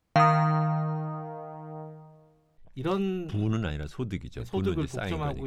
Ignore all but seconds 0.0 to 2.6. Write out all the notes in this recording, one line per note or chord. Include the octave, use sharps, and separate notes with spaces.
D#3 F5 D#6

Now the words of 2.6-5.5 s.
이런 부는 아니라 소득이죠. 소득을 독점하고.